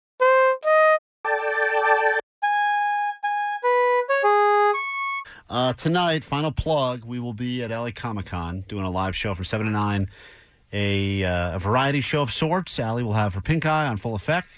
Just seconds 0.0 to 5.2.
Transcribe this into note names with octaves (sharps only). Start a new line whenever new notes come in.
C5
D#5
A4 D5 G5 A5
G#5
G#5
B4
C#5
G#4
C#6